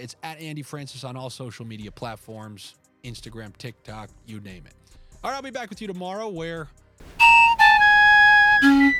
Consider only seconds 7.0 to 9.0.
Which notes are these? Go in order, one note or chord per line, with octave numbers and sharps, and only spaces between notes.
A#5 E7
G#5 A5
G#6
C#4
B6